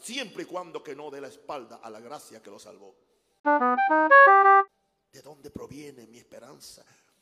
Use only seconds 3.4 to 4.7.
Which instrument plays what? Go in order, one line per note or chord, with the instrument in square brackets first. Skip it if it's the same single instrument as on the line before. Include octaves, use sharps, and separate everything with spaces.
[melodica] D4
B3
G5
D#4
C#5
G4
G4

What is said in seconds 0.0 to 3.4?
siempre y cuando que no dé la espalda a la gracia que lo salvó.